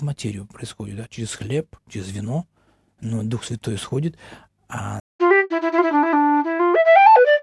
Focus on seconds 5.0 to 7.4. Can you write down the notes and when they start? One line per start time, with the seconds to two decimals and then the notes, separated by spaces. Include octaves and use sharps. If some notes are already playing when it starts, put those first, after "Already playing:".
5.20 F4
5.30 G4
5.51 E4
5.62 E4
5.72 E4
5.78 F4
5.83 E4
5.92 D4
6.03 E4
6.13 D4
6.44 E4
6.59 F4
6.75 E5
6.85 E5
6.96 G5
7.06 A5
7.16 B4
7.26 D5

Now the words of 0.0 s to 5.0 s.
материю происходит, да? через хлеб, через вино, но Дух Святой сходит а